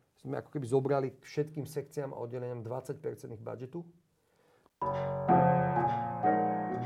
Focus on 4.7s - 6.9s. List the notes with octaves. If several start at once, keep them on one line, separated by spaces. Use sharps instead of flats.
F#1 B5
F2 C#3 F3 F#5
A#2 G#5
G#3 D#4 A#4 C#5 F#5
B2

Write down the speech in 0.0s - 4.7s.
sme ako keby zobrali k všetkým sekciám a oddeleniam 20% ich budžetu.